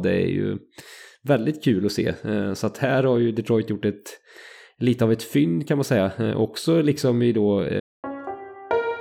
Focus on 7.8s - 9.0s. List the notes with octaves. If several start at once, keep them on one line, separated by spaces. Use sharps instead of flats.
C#4
G4
A#4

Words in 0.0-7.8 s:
Det är ju väldigt kul att se. Eh, så att här har ju Detroit gjort ett lite av ett fynd kan man säga. Eh, också liksom i då